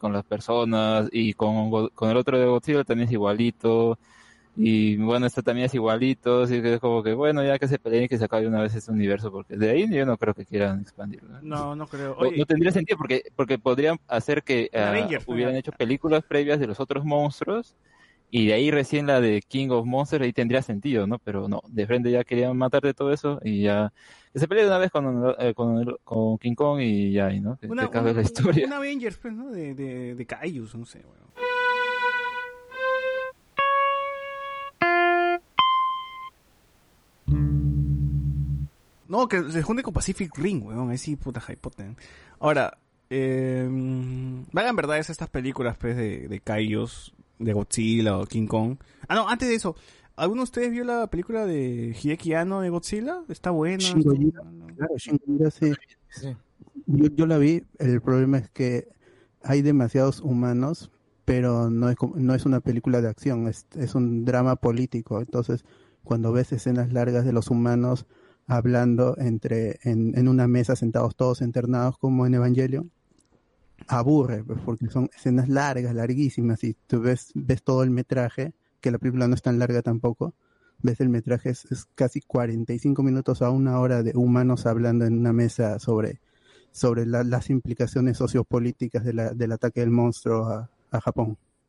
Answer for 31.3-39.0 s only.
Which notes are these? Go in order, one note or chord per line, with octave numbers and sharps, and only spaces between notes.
B4
C5
C#5
F4
C6
C#2 D3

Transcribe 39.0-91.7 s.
No, que se junte con Pacific Ring, weón. Ahí sí, puta hypoten. Ahora, eh, valgan verdades estas películas, pues, de, de de Godzilla o King Kong. Ah, no, antes de eso, ¿alguno de ustedes vio la película de Hideki Anno de Godzilla? Está buena. Claro, Shin Gojira sí. Sí. Yo, yo la vi, el problema es que hay demasiados humanos, pero no es, como- no es una película de acción, es, es un drama político. Entonces, cuando ves escenas largas de los humanos hablando entre en, en una mesa sentados todos internados como en Evangelion, aburre, pues, porque son escenas largas, larguísimas, y tú ves, ves todo el metraje, que la película no es tan larga tampoco, ves el metraje, es, es casi 45 minutos a una hora de humanos hablando en una mesa sobre, sobre la- las implicaciones sociopolíticas de la- del ataque del monstruo a, a Japón.